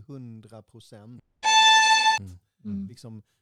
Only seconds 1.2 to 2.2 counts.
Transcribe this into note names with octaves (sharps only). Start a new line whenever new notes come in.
A5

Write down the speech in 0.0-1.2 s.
100 procent.